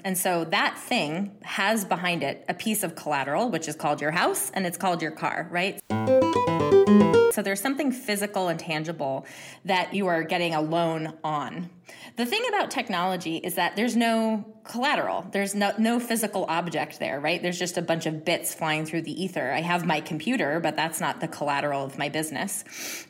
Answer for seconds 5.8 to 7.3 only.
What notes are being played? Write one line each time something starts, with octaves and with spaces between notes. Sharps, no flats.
A2
C4
E4
B4
E3
D3
G4
G#3
E3
A#4